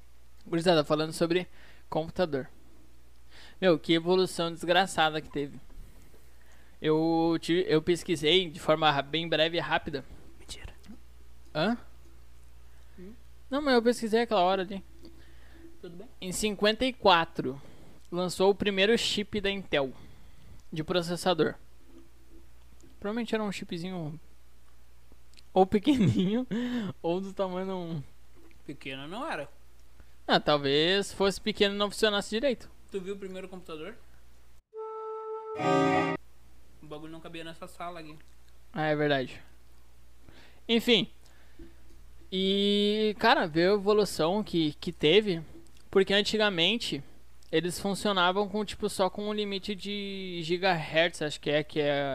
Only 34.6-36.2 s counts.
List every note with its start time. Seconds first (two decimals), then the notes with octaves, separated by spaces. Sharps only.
34.74 A4
35.58 C#3 E3 C#4 D#4 G4 F#5